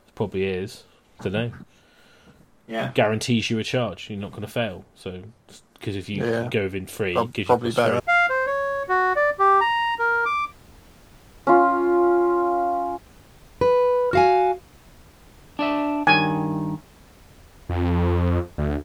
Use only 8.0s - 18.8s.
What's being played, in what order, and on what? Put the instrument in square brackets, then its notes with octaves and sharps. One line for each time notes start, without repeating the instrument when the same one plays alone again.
[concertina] F5
C5
C#5
F#4
D5
G4
A#5
A#4
D6
[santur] C#4 F4
[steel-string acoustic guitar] B4
F#4 F5 G#5
[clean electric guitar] D4 D5 E5
[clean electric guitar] G2 D#3 [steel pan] G#5
[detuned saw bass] F2
D2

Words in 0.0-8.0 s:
Probably is. don't know. Yeah. Guarantees you a charge. You're not going to fail. So, because if you Yeah. go within free, Prob- it gives probably you better three.